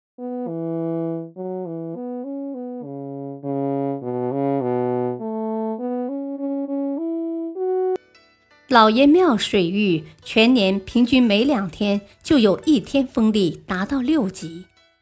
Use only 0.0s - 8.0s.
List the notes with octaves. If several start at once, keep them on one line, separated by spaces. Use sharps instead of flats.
B3
E3
F#3
E3
B3
C#4
B3
C#3
C#3
B2
C#3
B2
A3
B3
C#4
C#4
C#4
E4
F#4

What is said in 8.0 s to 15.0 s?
老爷庙水域全年平均每两天就有一天风力达到六级，